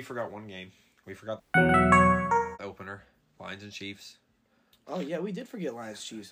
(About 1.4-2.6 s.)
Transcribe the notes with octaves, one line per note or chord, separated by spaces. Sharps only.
E2 B2 F#3 F#5
F#5
E5
C#5
A#4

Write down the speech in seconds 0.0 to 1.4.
forgot one game. We forgot